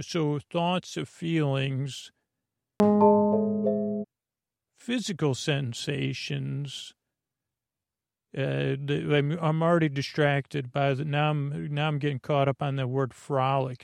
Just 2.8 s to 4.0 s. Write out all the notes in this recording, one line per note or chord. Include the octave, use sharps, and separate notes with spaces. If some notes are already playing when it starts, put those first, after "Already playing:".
Already playing: G#3
G#4 D#5 A5 C6
A4 C#5 E5
G#4 C5 E5